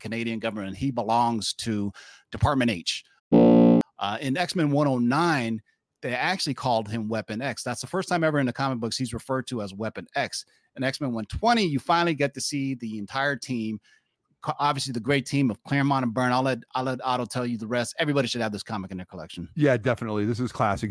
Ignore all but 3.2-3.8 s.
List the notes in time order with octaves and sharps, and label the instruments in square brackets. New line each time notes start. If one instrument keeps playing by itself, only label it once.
[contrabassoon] A#1